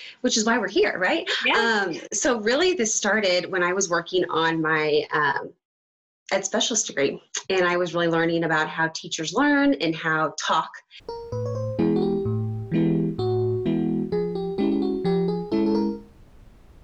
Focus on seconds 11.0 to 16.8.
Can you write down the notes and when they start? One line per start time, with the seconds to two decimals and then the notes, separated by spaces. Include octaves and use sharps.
11.09 A#4
11.32 A2 B4
11.46 C#5
11.55 C5
11.79 E3 G#3 B3 E4 G#4
11.96 F#4
12.02 G4
12.25 A2
12.72 E3 G#3 B3 E4
13.18 A2 F#4
13.66 E3 G#3 B3 E4
14.12 F3 G#4
14.35 G4
14.58 G#3 C#4 E4 G4
14.72 G4
14.82 F#4
15.05 F3 G4
15.28 G#4
15.52 G#3 C#4 E4 A4
15.66 A4
15.75 A#4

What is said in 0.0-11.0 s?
which is why we're here, right? Yeah. Um, so, really, this started when I was working on my um, ed specialist degree, and I was really learning about how teachers learn and how talk